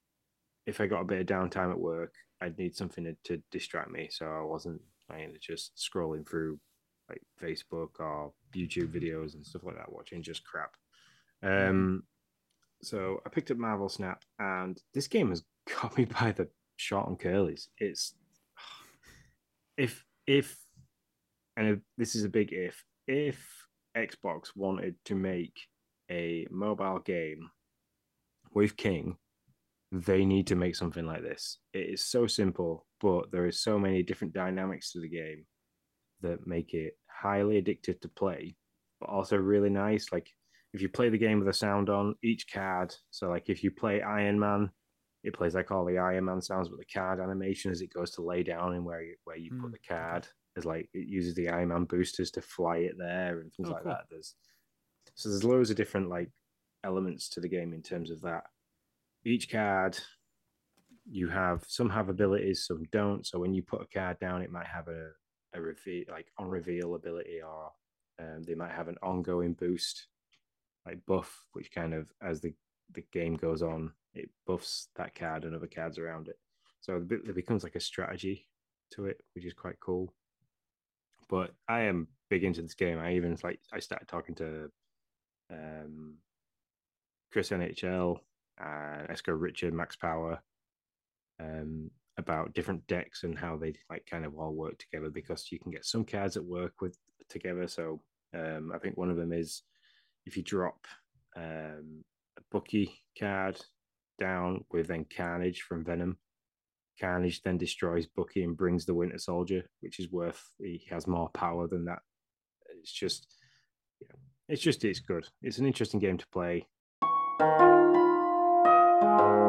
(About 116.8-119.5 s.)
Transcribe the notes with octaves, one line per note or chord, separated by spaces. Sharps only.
C#6
D#3
F4
B5
D#5
G#3
G#2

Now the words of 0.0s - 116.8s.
if I got a bit of downtime at work, I'd need something to, to distract me. So I wasn't kind of just scrolling through like Facebook or YouTube videos and stuff like that, watching just crap. Um, so I picked up Marvel Snap, and this game has got me by the short and curlies. It's if if and this is a big if if Xbox wanted to make a mobile game with King, they need to make something like this. It is so simple, but there is so many different dynamics to the game that make it highly addictive to play, but also really nice. Like if you play the game with the sound on, each card. So like if you play Iron Man, it plays like all the Iron Man sounds, but the card animation as it goes to lay down and where you, where you Mm, put the card is like it uses the Iron Man boosters to fly it there and things Oh, like cool. that. There's so there's loads of different like elements to the game in terms of that. Each card you have some have abilities, some don't. So when you put a card down, it might have a a reveal like on reveal ability, or um, they might have an ongoing boost, like buff, which kind of as the the game goes on, it buffs that card and other cards around it. So it becomes like a strategy to it, which is quite cool. But I am big into this game. I even like I started talking to um Chris NHL, uh, Esco Richard, Max Power, um, about different decks and how they like kind of all work together because you can get some cards that work with together. So um, I think one of them is if you drop um, a Bucky card down with then Carnage from Venom. Carnage then destroys Bucky and brings the Winter Soldier, which is worth. He has more power than that. It's just, yeah, it's just it's good. It's an interesting game to play.